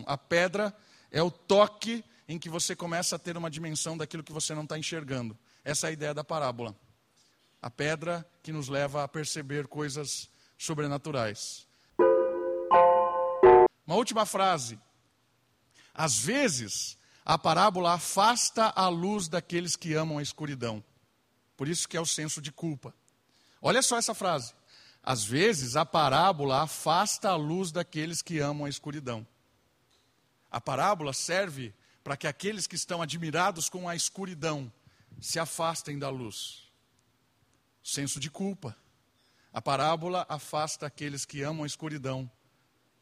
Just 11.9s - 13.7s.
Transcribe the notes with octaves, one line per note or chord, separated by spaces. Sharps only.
F4 A4 C5
C5 F5 A5 C6
F#4 A#4 D#5 F#5 A5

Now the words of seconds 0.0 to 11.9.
A pedra é o toque em que você começa a ter uma dimensão daquilo que você não está enxergando. Essa é a ideia da parábola. A pedra que nos leva a perceber coisas sobrenaturais.